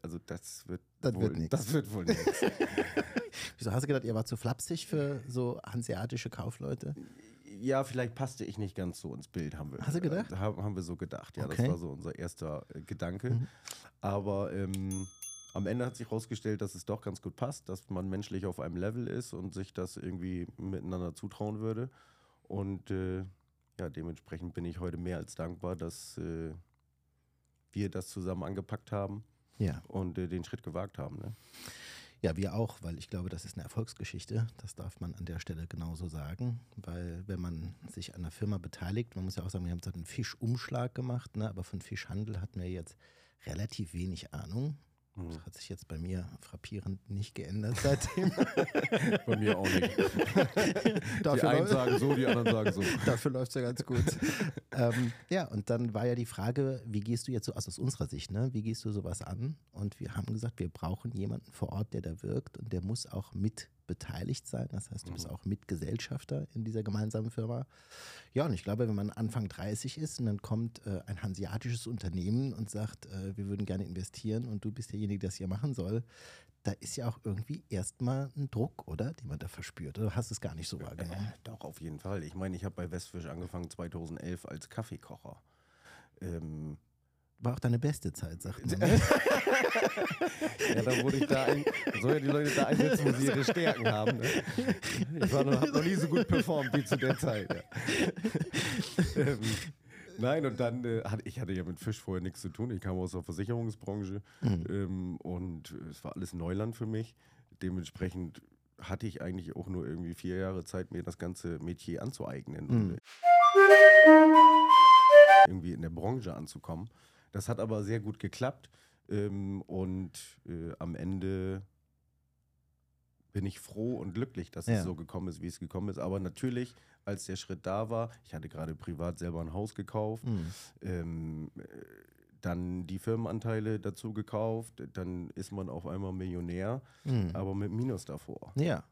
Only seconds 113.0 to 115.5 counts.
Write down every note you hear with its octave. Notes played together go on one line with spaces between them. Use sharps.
F5
D6
G4
D#5
D#4
B5
B5
C6
D5
G5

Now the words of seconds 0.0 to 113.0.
also das wird Das wohl, wird nix. Das wird wohl nichts. Wieso hast du gedacht, ihr wart zu flapsig für so hanseatische Kaufleute? Ja, vielleicht passte ich nicht ganz so ins Bild, haben wir. Hast du gedacht? Äh, haben, haben wir so gedacht, ja. Okay. Mhm. Das war so unser erster äh, Gedanke. Aber ähm, am Ende hat sich herausgestellt, dass es doch ganz gut passt, dass man menschlich auf einem Level ist und sich das irgendwie miteinander zutrauen würde. Und äh, ja, dementsprechend bin ich heute mehr als dankbar, dass äh, wir das zusammen angepackt haben Ja. und äh, den Schritt gewagt haben. Ne? Ja, wir auch, weil ich glaube, das ist eine Erfolgsgeschichte. Das darf man an der Stelle genauso sagen. Weil wenn man sich an einer Firma beteiligt, man muss ja auch sagen, wir haben einen Fischumschlag gemacht, ne? aber von Fischhandel hatten wir jetzt relativ wenig Ahnung. Mhm. Das hat sich jetzt bei mir frappierend nicht geändert seitdem. Bei mir auch nicht. die Dafür einen läu- sagen so, die anderen sagen so. Dafür läuft es ja ganz gut. ähm, ja, und dann war ja die Frage, wie gehst du jetzt so, also aus unserer Sicht, ne, wie gehst du sowas an? Und wir haben gesagt, wir brauchen jemanden vor Ort, der da wirkt und der muss auch mit beteiligt sein. Das heißt, du bist auch Mitgesellschafter in dieser gemeinsamen Firma. Ja, und ich glaube, wenn man Anfang 30 ist und dann kommt äh, ein hanseatisches Unternehmen und sagt, äh, wir würden gerne investieren und du bist derjenige, der das hier machen soll, da ist ja auch irgendwie erstmal ein Druck, oder? Den man da verspürt. Oder hast du es gar nicht so wahrgenommen? Äh, doch, auf jeden Fall. Ich meine, ich habe bei Westfisch angefangen 2011 als Kaffeekocher. Ähm, War auch deine beste Zeit, sagt man. ja, da wurde ich da ein, soll ja die Leute da einsetzen, wo sie ihre Stärken haben. Ne? Ich habe noch nie so gut performt wie zu der Zeit. Ja. ähm, nein, und dann, äh, hatte, ich hatte ja mit Fisch vorher nichts zu tun. Ich kam aus der Versicherungsbranche ähm, und es war alles Neuland für mich. Dementsprechend hatte ich eigentlich auch nur irgendwie vier Jahre Zeit, mir das ganze Metier anzueignen und